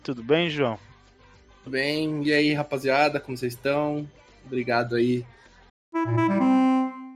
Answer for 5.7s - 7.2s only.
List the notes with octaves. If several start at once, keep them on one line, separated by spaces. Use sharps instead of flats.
E4
A#2
E4
G3
C4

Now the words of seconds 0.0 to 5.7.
Tudo bem, João? Tudo bem. E aí, rapaziada, como vocês estão? Obrigado aí